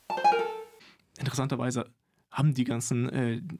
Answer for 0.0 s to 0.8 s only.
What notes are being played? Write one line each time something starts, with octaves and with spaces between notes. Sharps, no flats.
A5
C5
G#5
A#4
A4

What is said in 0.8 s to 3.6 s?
interessanterweise haben die ganzen, äh,